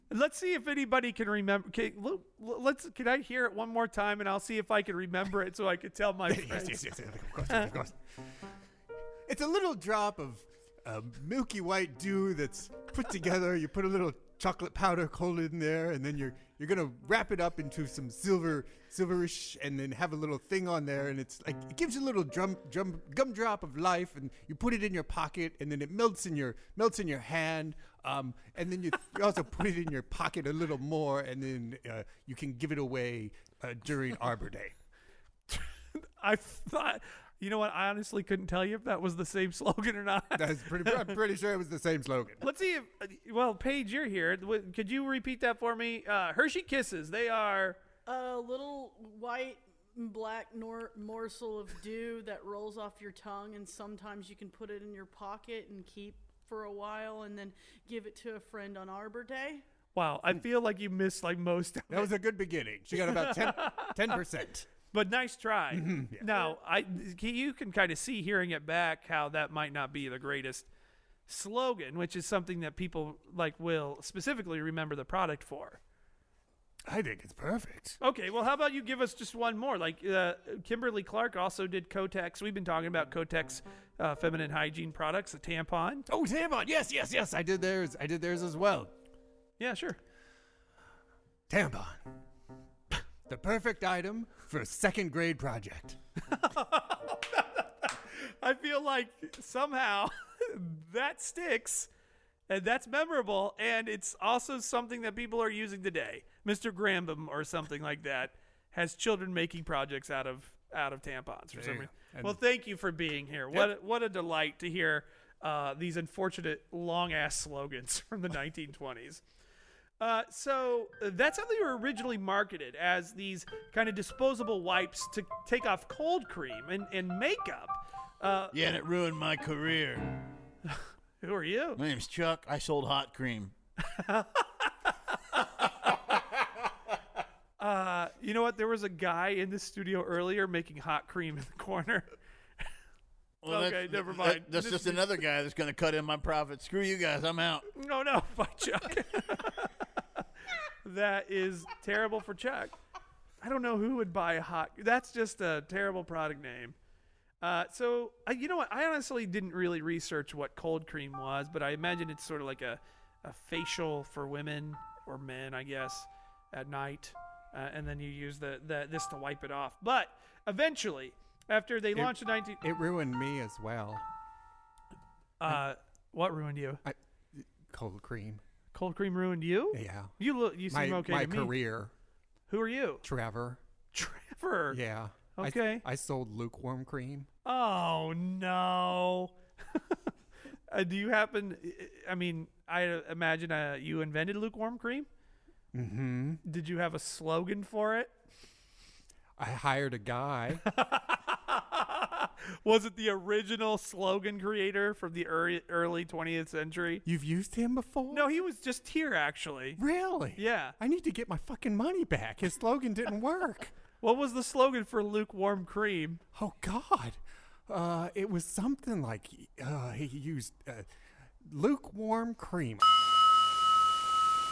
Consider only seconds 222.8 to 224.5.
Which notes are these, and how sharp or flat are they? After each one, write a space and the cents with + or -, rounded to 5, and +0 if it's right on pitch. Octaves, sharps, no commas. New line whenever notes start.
E6 -40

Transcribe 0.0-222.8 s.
Let's see if anybody can remember. Can, let's. Can I hear it one more time, and I'll see if I can remember it, so I can tell my yes, friends. yes, yes, yes, of course, of course. It's a little drop of uh, milky white dew that's put together. You put a little chocolate powder coated in there, and then you're you're gonna wrap it up into some silver, silverish, and then have a little thing on there, and it's like it gives you a little drum, drum, gumdrop of life, and you put it in your pocket, and then it melts in your melts in your hand, um, and then you, you also put it in your pocket a little more, and then uh, you can give it away uh, during Arbor Day. I thought. You know what? I honestly couldn't tell you if that was the same slogan or not. That's pretty. I'm pretty sure it was the same slogan. Let's see if. Well, Paige, you're here. Could you repeat that for me? Uh, Hershey Kisses. They are. A little white and black nor- morsel of dew that rolls off your tongue, and sometimes you can put it in your pocket and keep for a while, and then give it to a friend on Arbor Day. Wow, I feel like you missed like most of That was a good beginning. She got about 10 percent. But nice try. Mm-hmm. Now, I you can kind of see hearing it back how that might not be the greatest slogan, which is something that people like will specifically remember the product for. I think it's perfect. Okay, well, how about you give us just one more? Like uh, Kimberly Clark also did Kotex. We've been talking about Kotex uh, feminine hygiene products, the tampon. Oh, tampon. Yes, yes, yes. I did theirs. I did theirs as well. Yeah, sure. Tampon. The perfect item for a second grade project. I feel like somehow that sticks and that's memorable and it's also something that people are using today. Mr. Grambam or something like that has children making projects out of out of tampons for some reason. Well, thank you for being here. What a, what a delight to hear uh, these unfortunate long ass slogans from the 1920s. Uh, so uh, that's how they were originally marketed as these kind of disposable wipes to take off cold cream and, and makeup. Uh, Yeah, and it ruined my career. who are you? My name's Chuck. I sold hot cream. Uh, you know what? There was a guy in the studio earlier making hot cream in the corner. Well, Okay, that's, never that- mind. that's This just another guy that's going to cut in my profit. Screw you guys. I'm out. no, no, bye, Chuck. That is terrible for Chuck. I don't know who would buy a hot. That's just a terrible product name. Uh, so uh, you know what? I honestly didn't really research what cold cream was, but I imagine it's sort of like a, a facial for women or men, I guess, at night, uh, and then you use the, the this to wipe it off. But eventually, after they launched in 19, It ruined me as well. uh, what ruined you? I, cold cream. Cold cream ruined you? Yeah. You look. You My, seem okay my to me. career. Who are you? Trevor. Trevor. Yeah. I- Okay. I, sold lukewarm cream. Oh no. uh, do you happen? I mean, I imagine uh, you invented lukewarm cream. Mm-hmm. Did you have a slogan for it? I hired a guy. Was it the original slogan creator from the early early 20th century? You've used him before? No, he was just here actually. Really? Yeah. I need to get my fucking money back. His slogan didn't work. What was the slogan for lukewarm cream? Oh God, uh, it was something like uh, he used uh, lukewarm cream.